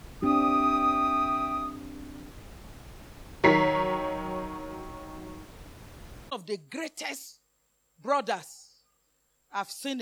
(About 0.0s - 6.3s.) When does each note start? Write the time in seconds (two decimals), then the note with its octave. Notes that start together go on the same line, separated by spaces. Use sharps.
0.22 C4 D4 G4 E5 G5 D#6
3.44 D#3 F#3 C#5 A#5 B6 C7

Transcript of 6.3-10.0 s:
of the greatest brothers I've seen